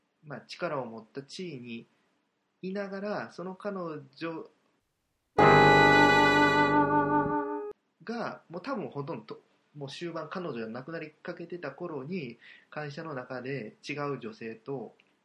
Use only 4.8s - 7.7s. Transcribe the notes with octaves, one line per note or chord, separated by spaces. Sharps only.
G1 D#3 C4 D4 G#4 B4